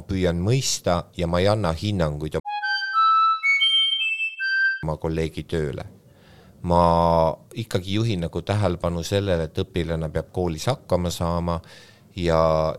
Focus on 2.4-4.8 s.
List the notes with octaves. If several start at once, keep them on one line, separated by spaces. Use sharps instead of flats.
G#5
G6
E6
C#7
G7
E7
G6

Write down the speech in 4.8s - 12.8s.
oma kolleegi tööle. ma ikkagi juhin nagu tähelepanu sellele, et õpilane peab koolis hakkama saama ja,